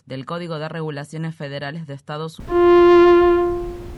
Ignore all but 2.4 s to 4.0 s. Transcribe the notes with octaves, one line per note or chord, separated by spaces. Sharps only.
F4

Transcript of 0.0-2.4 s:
del Código de Regulaciones Federales de Estados